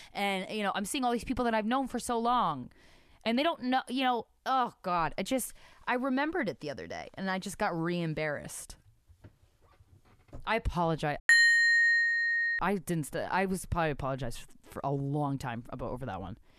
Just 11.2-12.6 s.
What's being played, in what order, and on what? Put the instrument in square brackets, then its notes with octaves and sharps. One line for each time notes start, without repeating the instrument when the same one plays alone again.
[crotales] A#6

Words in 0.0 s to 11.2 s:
And you know, I'm seeing all these people that I've known for so long. And they don't know, you know, oh god, I just I remembered it the other day and I just got re-embarrassed. I apologize.